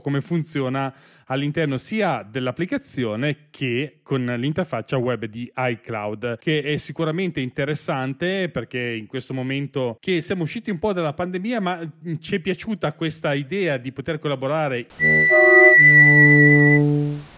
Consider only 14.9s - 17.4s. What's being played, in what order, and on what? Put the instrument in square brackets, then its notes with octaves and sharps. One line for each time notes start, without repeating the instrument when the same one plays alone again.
[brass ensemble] D#2 [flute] B6
[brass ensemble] F4 F#4 D#5
D3